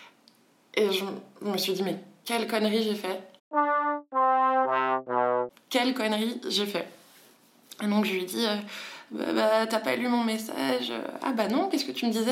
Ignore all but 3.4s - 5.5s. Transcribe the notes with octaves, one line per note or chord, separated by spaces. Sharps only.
D4
C4
C3
B2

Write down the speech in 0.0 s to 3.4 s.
Et je, me suis dit Mais quelle connerie j'ai fait